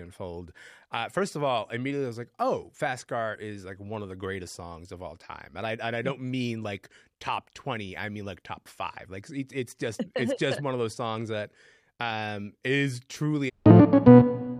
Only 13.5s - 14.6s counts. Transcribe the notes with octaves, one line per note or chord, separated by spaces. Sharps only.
A2 F3 D#4
D4
C#4
B2 B3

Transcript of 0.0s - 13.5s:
it unfold. Uh, first of all, immediately I was like, "Oh, Fast Car is like one of the greatest songs of all time," and I and I don't mean like top twenty. I mean like top five. Like it, it's just it's just one of those songs that um, is truly